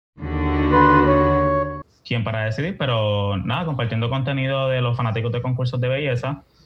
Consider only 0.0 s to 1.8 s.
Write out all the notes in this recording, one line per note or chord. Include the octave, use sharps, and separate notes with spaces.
D#2 D3 F#4
B4 C6
C#5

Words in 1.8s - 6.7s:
quien para decidir, pero nada, compartiendo contenido de los fanáticos de concursos de belleza